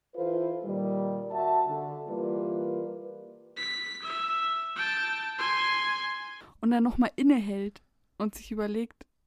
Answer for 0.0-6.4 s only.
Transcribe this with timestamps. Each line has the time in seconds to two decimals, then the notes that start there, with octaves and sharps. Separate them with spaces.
0.16 E3 F4 A4 B4 C5
0.64 A#2 D#3 G3
1.31 F#4 E5 A5
1.68 D3
2.07 E3 G3 A#3 F4 B4
3.57 B6
4.02 E5
4.76 G5 A5
5.38 G#5 C6